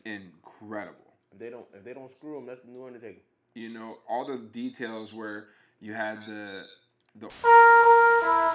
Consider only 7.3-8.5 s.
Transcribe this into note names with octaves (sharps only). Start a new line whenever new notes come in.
A#4
A#4
E4